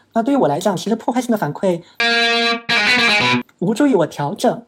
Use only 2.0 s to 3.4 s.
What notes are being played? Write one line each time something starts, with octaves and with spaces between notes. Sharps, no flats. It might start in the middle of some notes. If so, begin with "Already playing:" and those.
Already playing: A#3
A#3
G#3
B3
A#3
G#3
B2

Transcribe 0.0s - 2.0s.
那对于我来讲，其实破坏性的反馈